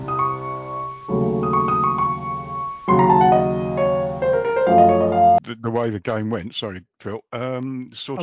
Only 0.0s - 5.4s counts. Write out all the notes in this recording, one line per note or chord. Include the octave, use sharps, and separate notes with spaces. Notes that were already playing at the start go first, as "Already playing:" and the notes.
Already playing: C2 C3
D#6
C#6
D#2 C#3 F#3 A3
D#6
C#6
D#6
C#6
C#6
D#2 C#3 F#3 C6
A#5
A5
F#5
D#5
C#5
C5
A#4
A#4
C5
F#2 F3 A3 F5
D#5
C#5
D#5
F5